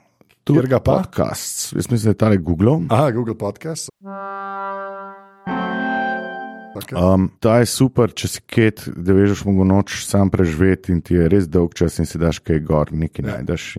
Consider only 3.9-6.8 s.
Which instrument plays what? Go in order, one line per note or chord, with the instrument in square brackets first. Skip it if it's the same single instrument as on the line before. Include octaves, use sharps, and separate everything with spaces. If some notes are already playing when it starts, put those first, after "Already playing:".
[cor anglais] G3
[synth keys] F#3 A3 C4 [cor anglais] G5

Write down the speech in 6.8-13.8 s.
Okay. Um, ta je super, če si ket, da veš, mogo noč sam preživeti in ti je res dolg čas in si daš kaj gor, nekaj ja. najdeš.